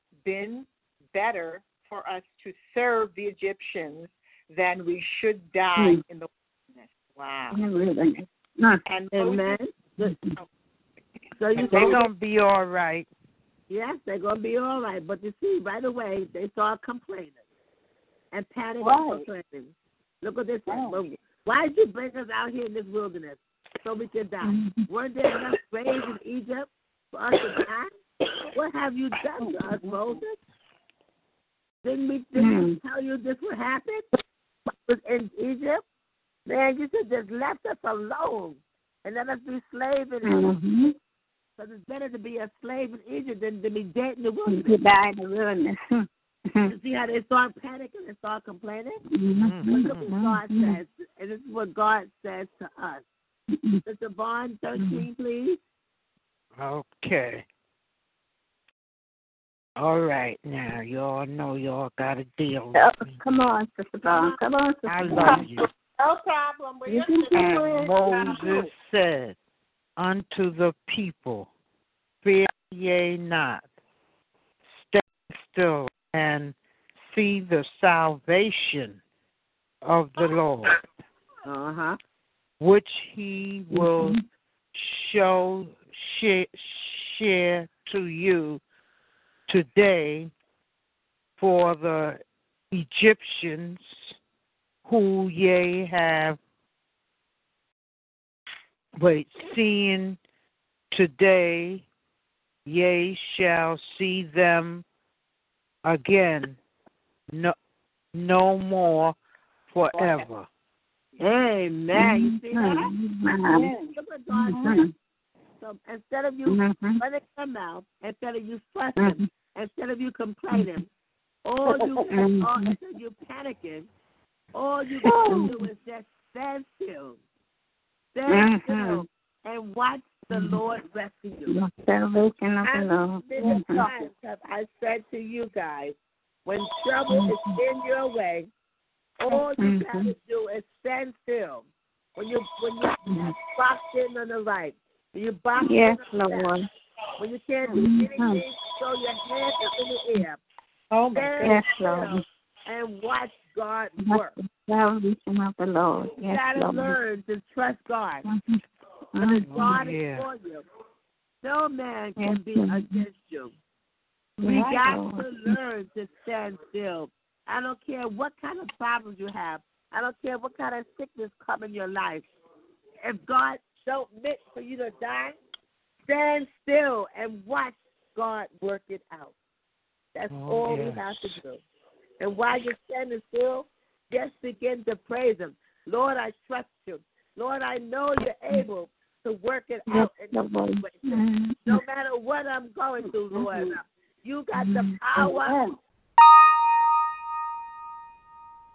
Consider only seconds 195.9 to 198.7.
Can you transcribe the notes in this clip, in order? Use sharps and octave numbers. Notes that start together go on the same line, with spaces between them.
A#5 D#6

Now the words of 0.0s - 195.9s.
been better for us to serve the Egyptians than we should die in the wilderness. Wow. And Amen. Oh, So you They're going to be all right. Yes, they're gonna be all right. But you see, right away they start complaining and panicking Right. and complaining. Look what they said. Well, why did you bring us out here in this wilderness so we could die? Weren't there enough graves in Egypt for us to die? What have you done to us, Moses? Didn't we, didn't we tell you this would happen? Was in Egypt? Man, you should just left us alone and let us be slaves in Mm-hmm. Because it's better to be a slave in Egypt than to be dead in the To wilderness. die in the wilderness. You see how they start panicking and start complaining? Mm-hmm. But look what mm-hmm. God mm-hmm. says, and this is what God says to us. Mm-hmm. Mr. Bond, 13, please. Okay. All right, now y'all know y'all got to deal Oh, me. come on, Sister Bond. Come on, Sister I love you. no problem. We're You just can And. Moses said unto the people, Fear ye not, stand still and see the salvation of the Lord, Uh huh. which he will show share, share to you today for the Egyptians who ye have wait seeing today ye shall see them again no no more forever. Amen. You see that? Mhm. Look what God says. So instead of you Mhm. running your mouth, instead of you fussing, instead of you complaining, all you all, instead of you panicking, all you got to do is just stand still. Stand still mm-hmm. and watch the mm-hmm. Lord rescue you. The salvation of the How Lord. many times have I said to you guys, when trouble is mm-hmm. in your way, all you got to do is stand still. When you when you boxed in on the right, when you boxed Yes, in on the left, Lord. when you can't do anything, throw your hands up in the air. Oh my Stand Yes, still Lord. and watch God That's work. the salvation of the Lord. You Yes, gotta Lord. learn to trust God. Mhm. Because Mhm. God yeah. is for you. No man can be against you. We Yes, got to learn to stand still. I don't care what kind of problems you have. I don't care what kind of sickness come in your life. If God don't meant for you to die, stand still and watch God work it out. That's Oh, all we have to do. And while you're standing still, just begin to praise Him. Lord, I trust you. Lord, I know you're able to work it out in Lord. situation. No matter what I'm going through, Lord, you got the power